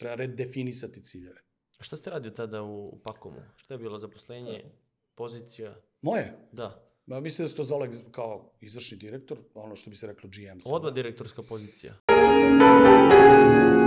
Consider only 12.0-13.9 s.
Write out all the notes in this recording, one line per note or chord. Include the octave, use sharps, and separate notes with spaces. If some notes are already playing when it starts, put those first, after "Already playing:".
A#3 G#4 A#4
C#4
C#4
A#3 A4 B4
A#3
G4 A4
F3
C#4 F#4 G#4
A#2
A#2
F3